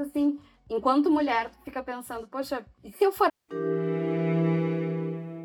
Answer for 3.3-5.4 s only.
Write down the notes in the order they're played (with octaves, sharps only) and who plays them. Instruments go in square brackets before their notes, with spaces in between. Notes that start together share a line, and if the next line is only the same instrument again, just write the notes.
[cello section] E3 [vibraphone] D4 G4 A#4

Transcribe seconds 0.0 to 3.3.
assim, enquanto mulher, fica pensando, poxa, e se eu for